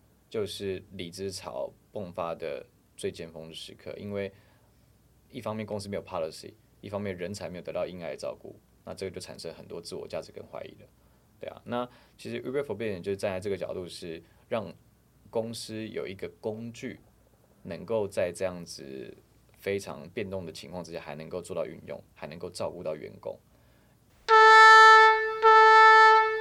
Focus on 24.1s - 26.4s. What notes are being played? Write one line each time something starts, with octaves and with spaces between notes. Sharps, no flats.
A4
A4